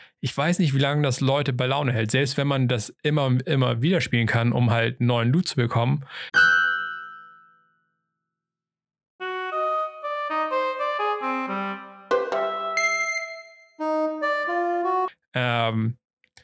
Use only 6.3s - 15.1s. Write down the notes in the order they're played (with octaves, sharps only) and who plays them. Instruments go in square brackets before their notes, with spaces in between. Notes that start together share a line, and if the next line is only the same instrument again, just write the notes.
[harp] E6 F#6 G6
[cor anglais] F#4
D#5
D5
D#4
C5
D5
G#4
C4
G3
[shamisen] G4 B4 C5
[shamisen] G3 [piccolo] E5
[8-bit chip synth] C7
[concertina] D#4
D5
F4
F#4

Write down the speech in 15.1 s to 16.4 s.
Ähm,